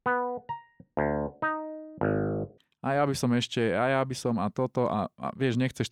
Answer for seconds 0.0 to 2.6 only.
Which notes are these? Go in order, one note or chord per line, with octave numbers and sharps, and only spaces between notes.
B3
A#5
D2
D#4
G#1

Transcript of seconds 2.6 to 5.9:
a ja by som ešte, a ja by som a toto a, a vieš, nechceš